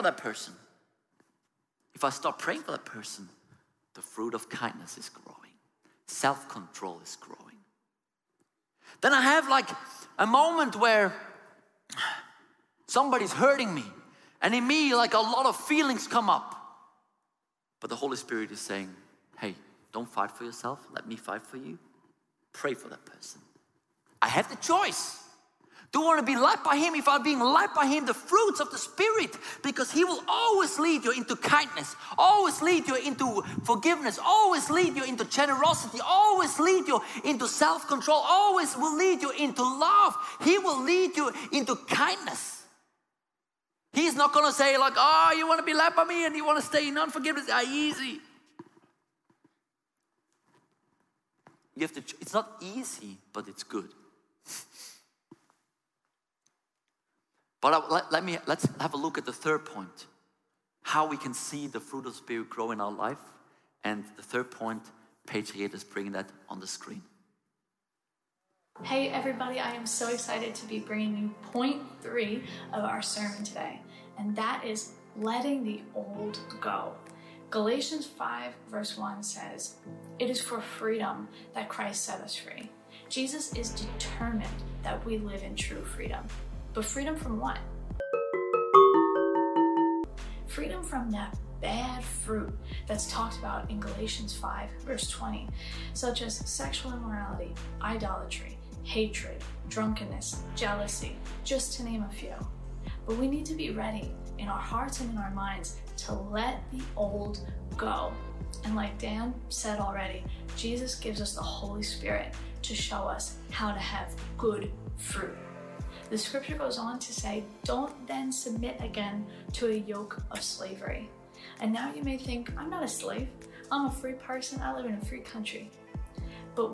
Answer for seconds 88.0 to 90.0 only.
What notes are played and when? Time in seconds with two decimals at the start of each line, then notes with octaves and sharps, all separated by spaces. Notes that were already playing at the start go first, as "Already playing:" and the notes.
Already playing: C#5
88.13 A#4
88.33 F#4
88.53 A#4
88.74 G4 C#6 D#6
88.94 E4
89.15 C#5
89.35 E4
89.56 E4
89.77 E4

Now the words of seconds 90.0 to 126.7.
Freedom from that bad fruit that's talked about in Galatians 5, verse 20, such as sexual immorality, idolatry, hatred, drunkenness, jealousy, just to name a few. But we need to be ready in our hearts and in our minds to let the old go. And like Dan said already, Jesus gives us the Holy Spirit to show us how to have good fruit. The scripture goes on to say, Don't then submit again to a yoke of slavery. And now you may think, I'm not a slave. I'm a free person. I live in a free country. But